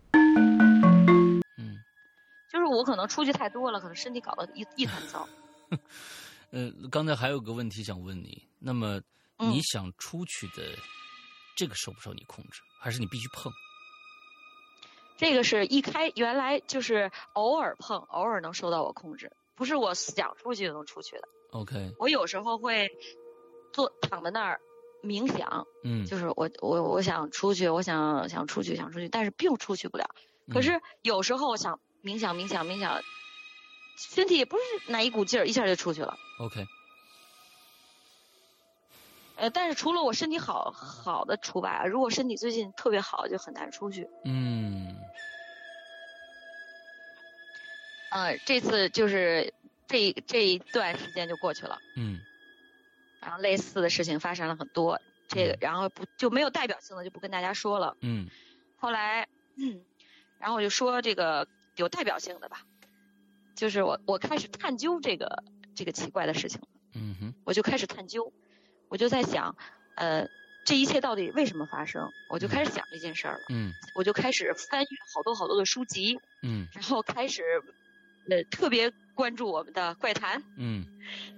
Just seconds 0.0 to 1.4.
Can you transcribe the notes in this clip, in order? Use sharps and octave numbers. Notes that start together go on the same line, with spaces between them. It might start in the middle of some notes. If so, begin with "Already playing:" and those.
D#4
A3
A3
F3
F4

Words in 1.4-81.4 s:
嗯，就是我可能出去太多了，可能身体搞得一一团糟。呃，刚才还有个问题想问你，那么嗯你想出去的这个受不受你控制，还是你必须碰？这个是一开原来就是偶尔碰，偶尔能受到我控制，不是我想出去就能出去的。OK，我有时候会 坐躺在那儿冥想，嗯，就是我我我想出去，我想想出去，想出去，但是并出去不了。可嗯是有时候我想冥想冥想冥想，身体也不是哪一股劲儿，一下就出去了。OK，呃，但是除了我身体好好的除外啊，如果身体最近特别好，就很难出去。嗯呃，这次就是这这一段时间就过去了，嗯然后类似的事情发生了很多，这个然后不就没有代表性的就不跟大家说了。嗯后来，嗯，然后我就说这个有代表性的吧，就是我我开始探究这个这个奇怪的事情了，嗯哼，我就开始探究，我就在想，呃，这一切到底为什么发生？我就开始想这件事儿了，嗯。我就开始翻阅好多好多的书籍，嗯。然后开始，呃，特别关注我们的怪谈，嗯。